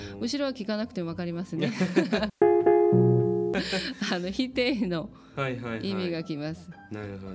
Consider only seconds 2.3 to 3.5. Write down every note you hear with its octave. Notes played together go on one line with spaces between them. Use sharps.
F4 G#4
F4 G#4
B2 F#3